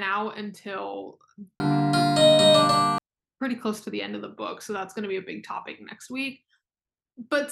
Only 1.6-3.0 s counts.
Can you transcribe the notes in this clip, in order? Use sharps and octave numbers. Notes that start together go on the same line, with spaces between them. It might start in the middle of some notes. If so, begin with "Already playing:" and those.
Already playing: D3 G3 A#3 F4
A#3
A#3 F4
A#3 D#4
G3 D#4
D4
A#3
D4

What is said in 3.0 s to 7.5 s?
pretty close to the end of the book. So that's going to be a big topic next week. But